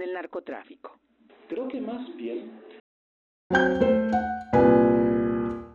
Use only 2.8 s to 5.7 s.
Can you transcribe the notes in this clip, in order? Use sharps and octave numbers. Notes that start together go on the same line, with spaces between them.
F#3 C4 G5 G6
A3 C5
F#5
C2 A#2 B4 G#5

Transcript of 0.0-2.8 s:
el narcotráfico. Creo que más bien